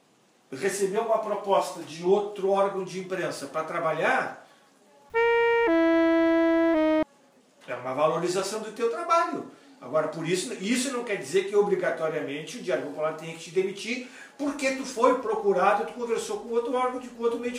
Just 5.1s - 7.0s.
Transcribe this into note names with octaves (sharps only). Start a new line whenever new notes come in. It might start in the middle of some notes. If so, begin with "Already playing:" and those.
A#4
E4
D#4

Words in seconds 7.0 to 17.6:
é uma valorização do teu trabalho. Agora, por isso, isso não quer dizer que obrigatoriamente o Diário Popular tenha que te demitir, porque tu foi procurado, tu conversou com outro órgão, de, com outro meio de